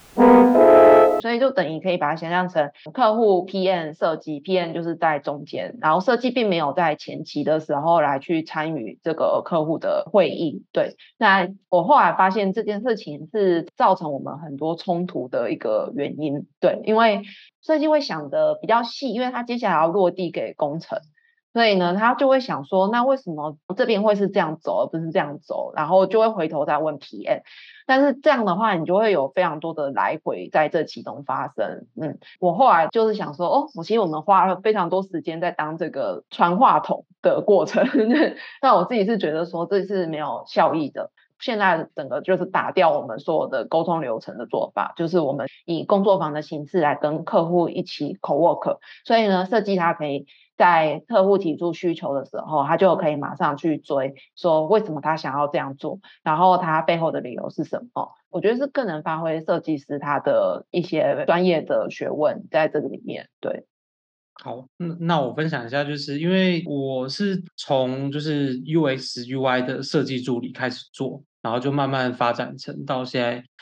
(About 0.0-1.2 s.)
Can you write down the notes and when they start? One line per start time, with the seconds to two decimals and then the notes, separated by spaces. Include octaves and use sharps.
0.17 G3 G#3 A#3 B3
0.56 D#4 F4 G#4 A4 C5 E5